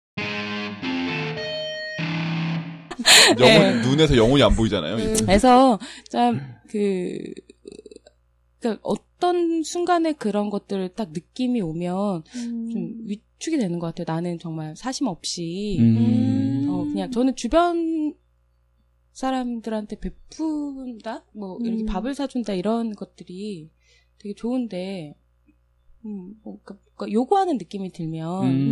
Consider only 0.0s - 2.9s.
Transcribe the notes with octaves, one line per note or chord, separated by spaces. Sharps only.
G#3 D#4
C4 F4
D#2 A4
D#5
E3 D4